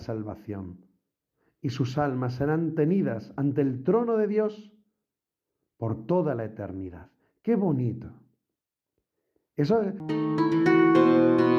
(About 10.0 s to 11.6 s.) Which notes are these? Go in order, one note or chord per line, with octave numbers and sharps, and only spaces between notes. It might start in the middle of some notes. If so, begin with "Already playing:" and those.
Already playing: D#3
A3 D#4
E4
E3
F#4
B2 C5
B2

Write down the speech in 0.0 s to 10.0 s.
salvación y sus almas serán tenidas ante el trono de Dios por toda la eternidad. Qué bonito. Eso,